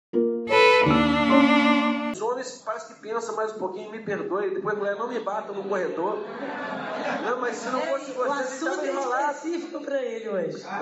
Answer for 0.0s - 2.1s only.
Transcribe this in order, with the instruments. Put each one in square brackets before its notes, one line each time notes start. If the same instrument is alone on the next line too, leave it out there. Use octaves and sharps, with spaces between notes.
[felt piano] A#3 F4 A#4
[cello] A4 B4 [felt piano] C#5
[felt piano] D#2 E6 [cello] A#3 D4
[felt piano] C#4 C#5 C6